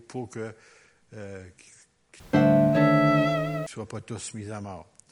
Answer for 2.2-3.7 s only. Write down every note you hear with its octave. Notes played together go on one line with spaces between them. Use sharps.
D1 D3 G3 A3 D4 C5 E5 F#5
D#3 D4 A4 C#5 E5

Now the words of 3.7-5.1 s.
ne soient pas tous mis à mort.